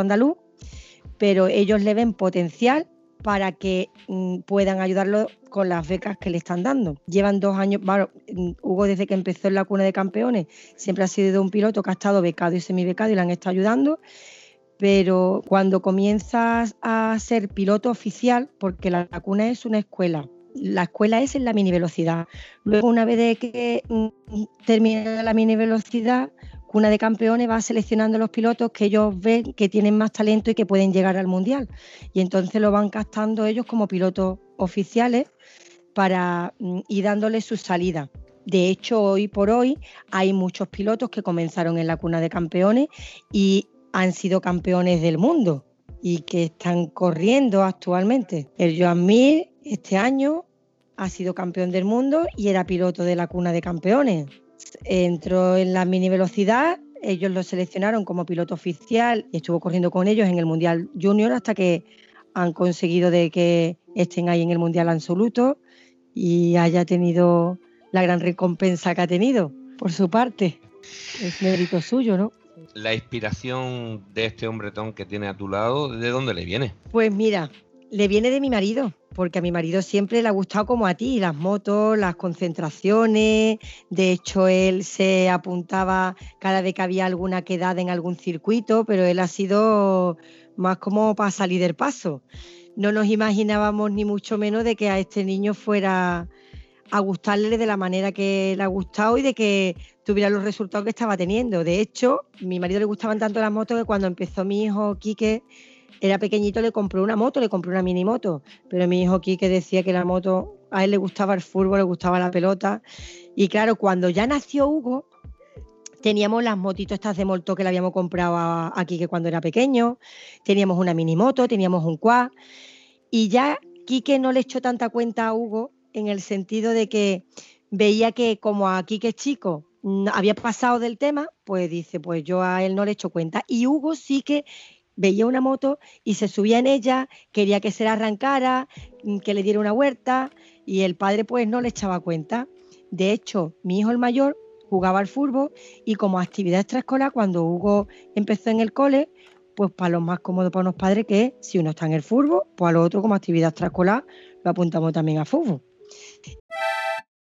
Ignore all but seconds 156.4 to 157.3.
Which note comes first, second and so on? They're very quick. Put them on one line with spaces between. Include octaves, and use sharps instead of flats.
E5 G5 A5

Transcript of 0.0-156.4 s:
andaluz, pero ellos le ven potencial para que mm, puedan ayudarlo con las becas que le están dando. Llevan dos años, bueno, mm, Hugo desde que empezó en la cuna de campeones siempre ha sido un piloto que ha estado becado y semibecado y le han estado ayudando pero cuando comienzas a ser piloto oficial, porque la cuna es una escuela, la escuela es en la mini velocidad. Luego, una vez que mm, termina la mini velocidad, Cuna de Campeones va seleccionando los pilotos que ellos ven que tienen más talento y que pueden llegar al mundial. Y entonces lo van captando ellos como pilotos oficiales para mm, ir dándoles su salida. De hecho, hoy por hoy hay muchos pilotos que comenzaron en la cuna de campeones y han sido campeones del mundo y que están corriendo actualmente. El Joan Mir este año ha sido campeón del mundo y era piloto de la cuna de campeones. Entró en la mini velocidad, ellos lo seleccionaron como piloto oficial y estuvo corriendo con ellos en el Mundial Junior hasta que han conseguido de que estén ahí en el Mundial Absoluto y haya tenido la gran recompensa que ha tenido por su parte. Es mérito suyo, ¿no? La inspiración de este hombretón que tiene a tu lado, ¿de dónde le viene? Pues mira, le viene de mi marido, porque a mi marido siempre le ha gustado como a ti, las motos, las concentraciones. De hecho, él se apuntaba cada vez que había alguna quedada en algún circuito, pero él ha sido más como para salir del paso. No nos imaginábamos ni mucho menos de que a este niño fuera a gustarle de la manera que le ha gustado y de que tuviera los resultados que estaba teniendo. De hecho, a mi marido le gustaban tanto las motos que cuando empezó mi hijo Quique, era pequeñito, le compró una moto, le compró una mini moto. Pero mi hijo Quique decía que la moto, a él le gustaba el fútbol, le gustaba la pelota. Y claro, cuando ya nació Hugo, teníamos las motitos estas de molto que le habíamos comprado a, a Quique cuando era pequeño, teníamos una mini moto, teníamos un quad. Y ya Quique no le echó tanta cuenta a Hugo en el sentido de que veía que como aquí que es chico había pasado del tema, pues dice, pues yo a él no le echo cuenta. Y Hugo sí que veía una moto y se subía en ella, quería que se la arrancara, que le diera una huerta y el padre pues no le echaba cuenta. De hecho, mi hijo el mayor jugaba al fútbol y como actividad extraescolar, cuando Hugo empezó en el cole, pues para lo más cómodo para unos padres que si uno está en el fútbol, pues a lo otro como actividad extraescolar lo apuntamos también a fútbol.